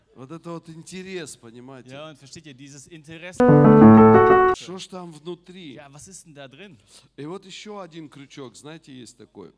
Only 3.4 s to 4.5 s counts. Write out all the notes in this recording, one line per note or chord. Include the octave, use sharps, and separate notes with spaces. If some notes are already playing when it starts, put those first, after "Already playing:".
Already playing: B3
D3
A3
A2
A4
F#4
F#4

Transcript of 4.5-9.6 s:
Что ж там внутри? Ja, was ist denn da drin? И вот еще один крючок, знаете, есть такой.